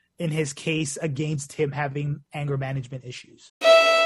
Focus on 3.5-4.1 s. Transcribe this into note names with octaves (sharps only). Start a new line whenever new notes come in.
E5